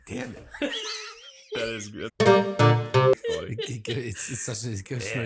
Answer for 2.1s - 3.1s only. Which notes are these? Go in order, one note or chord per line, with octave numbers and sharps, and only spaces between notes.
A3
G3 A#3
A#2 D3
C3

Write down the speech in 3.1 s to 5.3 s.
that's funny. It, go- it's, it's such a, it goes so Yeah.